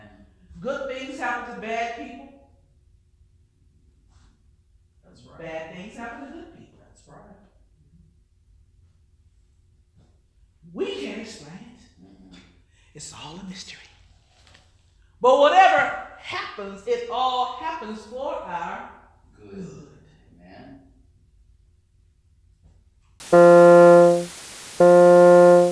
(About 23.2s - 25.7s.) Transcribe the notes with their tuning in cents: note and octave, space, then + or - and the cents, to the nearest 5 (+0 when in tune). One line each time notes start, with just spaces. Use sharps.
F3 -10
F3 +15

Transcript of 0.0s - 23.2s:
Good things happen to bad people, That's right. bad things happen to good people. That's right. We can't explain it. Mhm. It's all a mystery. But whatever happens, it all happens for our Good. good. Amen.